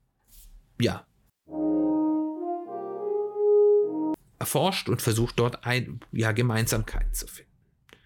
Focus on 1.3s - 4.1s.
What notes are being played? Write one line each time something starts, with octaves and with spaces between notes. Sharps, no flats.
D#2 C#3 F3 G#3 C4 D#4
F4
C3 G3 A#3 G4
G#4
G#4
C3 F3 A#3 D#4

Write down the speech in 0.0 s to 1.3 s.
ja,